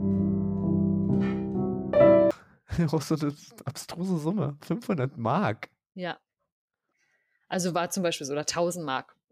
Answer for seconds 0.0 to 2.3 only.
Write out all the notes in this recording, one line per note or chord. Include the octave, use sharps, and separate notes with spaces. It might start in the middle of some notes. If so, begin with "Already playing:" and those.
Already playing: A1 G2 E3 E4
A1
G2 E3
C2
C3 F#3
D5
C2 E4 E5